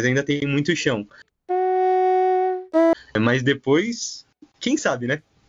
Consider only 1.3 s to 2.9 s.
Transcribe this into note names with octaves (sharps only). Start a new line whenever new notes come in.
F#4
E4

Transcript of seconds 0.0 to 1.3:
ainda tem muito chão.